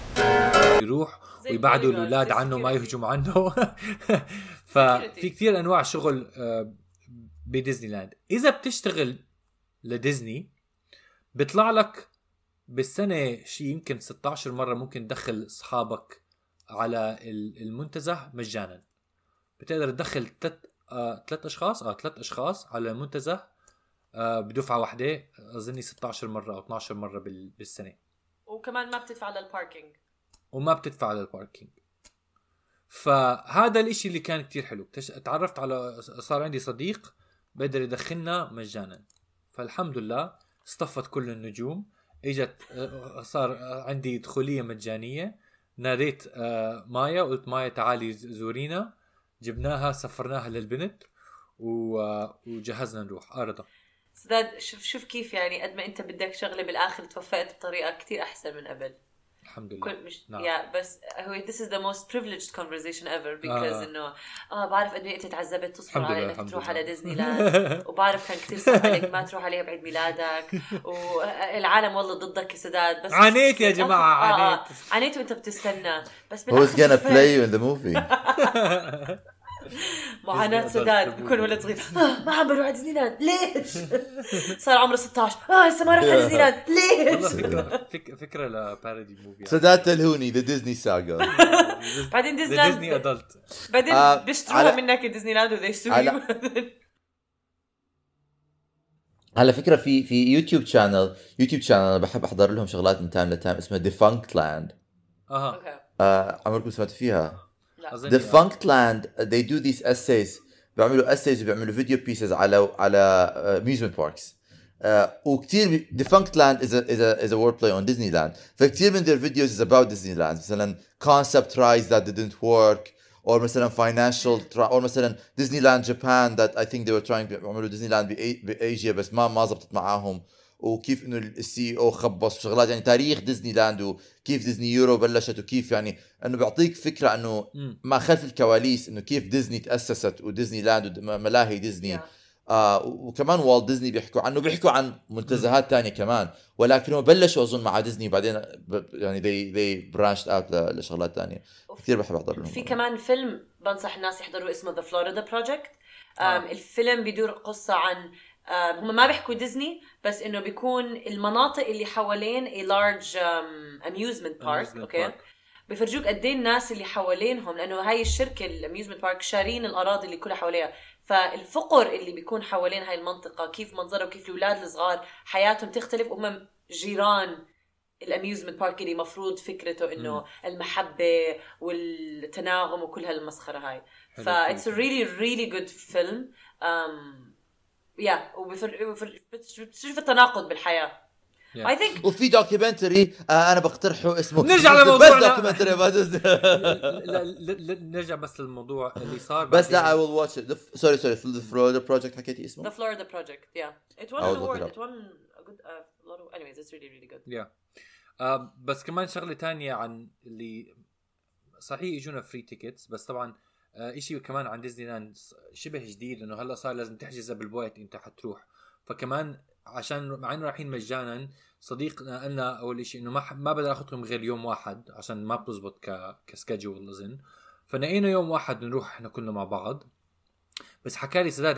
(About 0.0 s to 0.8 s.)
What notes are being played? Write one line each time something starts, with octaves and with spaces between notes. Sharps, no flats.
A#2 G#3 B3
D#3 G#3 C#4 E5
D#5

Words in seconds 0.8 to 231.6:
يروح ويبعدوا الأولاد عنه ما. يهجموا عنه. ففي كثير أنواع شغل آه، بديزني لاند إذا بتشتغل لديزني بيطلع لك بالسنة شيء يمكن 16 مرة ممكن تدخل أصحابك على ال- المنتزه مجانا. بتقدر تدخل ثلاث آه ثلاث أشخاص؟ آه ثلاث أشخاص على المنتزه آه بدفعة واحدة أظني 16 مرة أو 12 مرة بال- بالسنة. وكمان ما بتدفع للباركينج وما بتدفع للباركينج فهذا الإشي اللي كان كتير حلو. تعرفت على صار عندي صديق بقدر يدخلنا مجانا. فالحمد لله اصطفت كل النجوم. اجت آه، صار عندي دخولية مجانية. ناديت آه، مايا قلت مايا تعالي زورينا. جبناها سفرناها للبنت آه، وجهزنا نروح. ارضا سداد شوف شوف كيف يعني قد ما أنت بدك شغلة بالآخر توفقت بطريقة كتير أحسن من قبل. الحمد لله كل مش نعم. يا بس هو this is the most privileged conversation ever because آه. إنه آه بعرف قد إيه أنت تعذبت تصبر على إنك تروح. على ديزني لاند وبعرف كان كثير صعب عليك ما تروح عليها بعيد ميلادك والعالم والله ضدك يا سداد بس عانيت يا جماعة، آه، آه. عانيت. عانيت وأنت بتستنى بس Who's gonna play you in the movie معاناة Disney سداد بكون. ولد صغير. آه ما عم بروح على ديزني لاند ليش؟ صار عمره 16 آه لسه ما رحت على ديزني لاند والله ليش؟ فكره فك فكرة لبارودي موفي سداد تلهوني ذا ديزني ساجا بعدين ديزني ديزني ادلت بعدين آه، بيشتروها منك ديزني لاند وذي سو على- على فكرة في في YouTube channel YouTube channel أنا بحب أحضر لهم شغلات من time ل time اسمها Defunctland أها. okay. آه عمركم سمعتوا فيها؟ اظن defunct land they do these essays بيعملوا essays وبيعملوا فيديو pieces على على uh, amusement parks uh, وكثير defunct land is a is a is a wordplay on Disneyland فكثير من their videos is about Disneyland مثلا concept tries that didn't work or مثلا financial try or مثلا Disneyland Japan that I think they were trying يعملوا Disneyland بأي- بأيجيا بس ما ما زبطت معاهم وكيف إنه ال CEO خبص وشغلات يعني تاريخ ديزني لاند وكيف ديزني يورو بلشت وكيف يعني إنه بيعطيك فكرة إنه. ما خلف الكواليس إنه كيف ديزني تأسست وديزني لاند وملاهي ديزني. Yeah. آه وكمان والت ديزني بيحكوا عنه بيحكوا عن منتزهات تانية كمان. ولكن هم بلشوا أظن مع ديزني بعدين ب- يعني they they branched out ل- لشغلات تانية. كثير بحب أحضر لهم في كمان فيلم بنصح الناس يحضروا اسمه The Florida Project. الفيلم بيدور قصة عن هم ما بيحكوا ديزني بس إنه بيكون المناطق اللي حوالين a large um, amusement park Amusement okay؟ park. بيفرجوك قد إيه الناس اللي حوالينهم لأنه هاي الشركة ال amusement park شارين الأراضي اللي كلها حواليها. فالفقر اللي بيكون حوالين هاي المنطقة كيف منظره وكيف الأولاد الصغار حياتهم تختلف. وهم جيران ال amusement park اللي مفروض فكرته إنه المحبة والتناغم وكل هالمسخرة هاي. حلو ف it's a really really yeah بتشوف التناقض بالحياة. I think وفي documentary أنا بقترحه اسمه. نرجع لموضوعنا. بس نرجع بس للموضوع اللي صار بس لا I will watch sorry sorry The Florida Project حكيتي اسمه؟ The Florida Project yeah it won award it won good anyways it's really really good بس كمان شغلة ثانية عن اللي صحيح اجونا free tickets بس طبعا آه إشي كمان عن ديزني لاند شبه جديد إنه هلا صار لازم تحجز قبل بوقت أنت حتروح. فكمان عشان مع إنه رايحين مجانا صديقنا قال لنا أول إشي إنه ما ما بقدر اخذهم غير يوم واحد عشان ما بتزبط ك ك schedule اظن فنقينا يوم واحد نروح إحنا كلنا مع بعض. بس حكى لي سداد